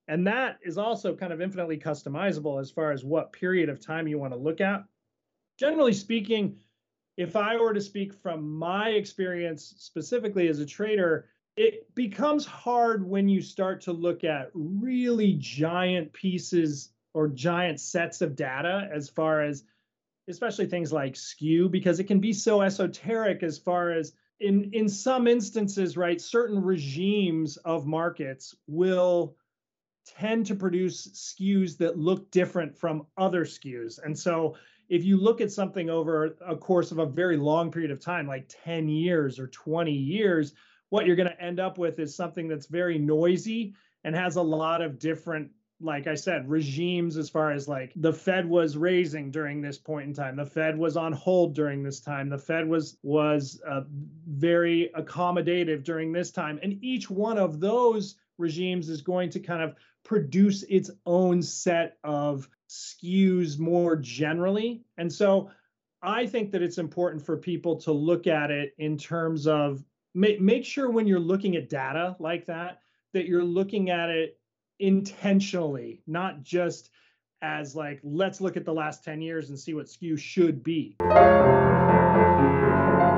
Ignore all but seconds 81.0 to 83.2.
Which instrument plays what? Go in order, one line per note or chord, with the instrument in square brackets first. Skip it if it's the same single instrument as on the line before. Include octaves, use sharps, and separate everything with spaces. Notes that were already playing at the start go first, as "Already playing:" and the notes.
Already playing: [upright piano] F2
D#5
C#2 C#5 F5
C3
F1
F2
F2
C#3
F#1
F2
F5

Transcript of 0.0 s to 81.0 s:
And that is also kind of infinitely customizable as far as what period of time you want to look at. Generally speaking, if I were to speak from my experience specifically as a trader, it becomes hard when you start to look at really giant pieces or giant sets of data as far as especially things like skew because it can be so esoteric as far as in in some instances right certain regimes of markets will tend to produce skews that look different from other skews. And so if you look at something over a course of a very long period of time like 10 years or 20 years what you're going to end up with is something that's very noisy and has a lot of different like I said, regimes as far as like the Fed was raising during this point in time. The Fed was on hold during this time. The Fed was was uh, very accommodative during this time, and each one of those regimes is going to kind of produce its own set of skews more generally. And so I think that it's important for people to look at it in terms of make, make sure when you're looking at data like that that you're looking at it intentionally, not just as like let's look at the last 10 years and see what skew should be.